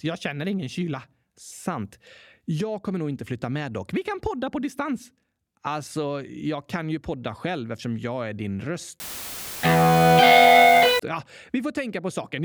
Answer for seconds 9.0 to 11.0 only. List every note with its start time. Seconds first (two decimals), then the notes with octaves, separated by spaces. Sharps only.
9.64 E2 B3
10.19 F5 G5
10.83 B4